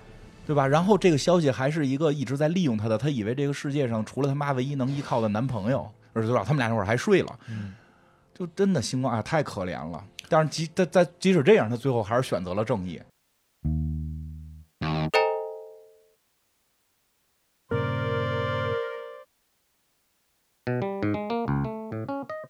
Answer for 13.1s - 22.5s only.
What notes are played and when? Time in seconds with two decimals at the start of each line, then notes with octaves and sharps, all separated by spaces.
13.65 D#2
14.82 D#2
15.14 A4 C5 D#5 G5 G#5 A#5
17.71 G2 A#2 C#3 A#4 C5 D5
20.67 B2
20.82 G3
21.03 G#2
21.14 G#3
21.30 A#3
21.48 C#2
21.65 A3
21.92 A2
22.09 C#4
22.30 D#5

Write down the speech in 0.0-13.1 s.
对吧？然后这个消息还是一个一直在利用他的，他以为这个世界上除了他妈唯一能依靠的男朋友，而且对吧？他们俩那会儿还睡了，嗯，就真的星光啊，太可怜了。但是即在在即使这样，他最后还是选择了正义。